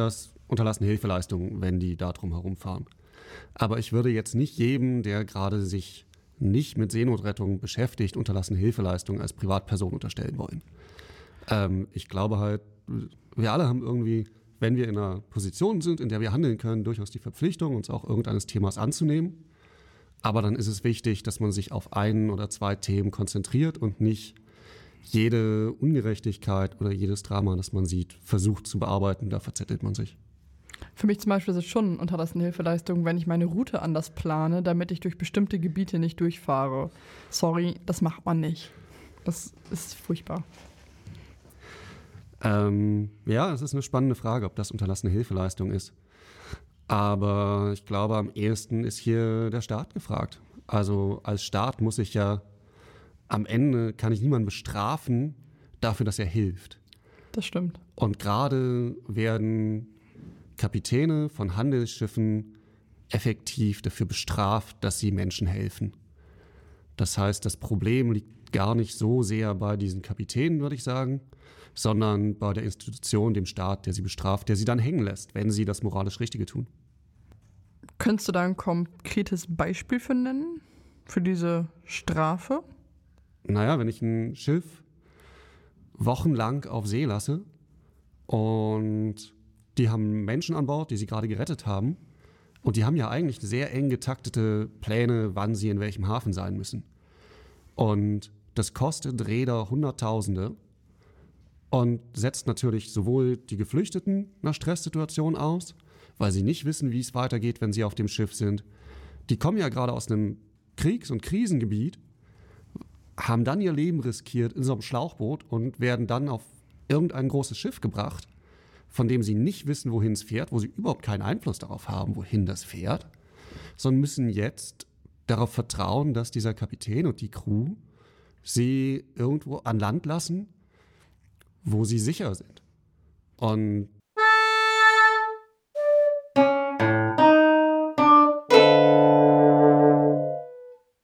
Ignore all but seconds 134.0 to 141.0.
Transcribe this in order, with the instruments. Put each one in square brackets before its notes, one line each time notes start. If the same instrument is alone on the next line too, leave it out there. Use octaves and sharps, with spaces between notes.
[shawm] A4
[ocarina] D5
[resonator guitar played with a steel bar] C#4
A2
D#4
D4
[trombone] D3 [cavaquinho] A4 B4 [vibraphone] C5 D#5 F5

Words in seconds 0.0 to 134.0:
das unterlassene Hilfeleistung, wenn die da drum herumfahren. Aber ich würde jetzt nicht jedem, der gerade sich nicht mit Seenotrettung beschäftigt, unterlassene Hilfeleistung als Privatperson unterstellen wollen. Ähm, ich glaube halt, wir alle haben irgendwie, wenn wir in einer Position sind, in der wir handeln können, durchaus die Verpflichtung, uns auch irgendeines Themas anzunehmen. Aber dann ist es wichtig, dass man sich auf ein oder zwei Themen konzentriert und nicht jede Ungerechtigkeit oder jedes Drama, das man sieht, versucht zu bearbeiten. Da verzettelt man sich. Für mich zum Beispiel ist es schon unterlassene Hilfeleistung, wenn ich meine Route anders plane, damit ich durch bestimmte Gebiete nicht durchfahre. Sorry, das macht man nicht. Das ist furchtbar. Ähm, ja, es ist eine spannende Frage, ob das unterlassene Hilfeleistung ist. Aber ich glaube, am ehesten ist hier der Staat gefragt. Also als Staat muss ich ja am Ende kann ich niemanden bestrafen dafür, dass er hilft. Das stimmt. Und gerade werden Kapitäne von Handelsschiffen effektiv dafür bestraft, dass sie Menschen helfen. Das heißt, das Problem liegt gar nicht so sehr bei diesen Kapitänen, würde ich sagen, sondern bei der Institution, dem Staat, der sie bestraft, der sie dann hängen lässt, wenn sie das moralisch Richtige tun. Könntest du da ein konkretes Beispiel für nennen? Für diese Strafe? Naja, wenn ich ein Schiff wochenlang auf See lasse und die haben Menschen an Bord, die sie gerade gerettet haben, und die haben ja eigentlich sehr eng getaktete Pläne, wann sie in welchem Hafen sein müssen. Und das kostet Räder Hunderttausende und setzt natürlich sowohl die Geflüchteten einer Stresssituation aus, weil sie nicht wissen, wie es weitergeht, wenn sie auf dem Schiff sind. Die kommen ja gerade aus einem Kriegs- und Krisengebiet, haben dann ihr Leben riskiert in so einem Schlauchboot und werden dann auf irgendein großes Schiff gebracht, von dem sie nicht wissen, wohin es fährt, wo sie überhaupt keinen Einfluss darauf haben, wohin das fährt, sondern müssen jetzt darauf vertrauen, dass dieser Kapitän und die Crew sie irgendwo an Land lassen, wo sie sicher sind. Und